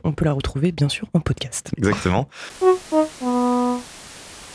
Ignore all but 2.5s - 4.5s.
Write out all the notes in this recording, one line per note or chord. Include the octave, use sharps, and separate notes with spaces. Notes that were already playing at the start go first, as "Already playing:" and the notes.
F#4
D#4
B3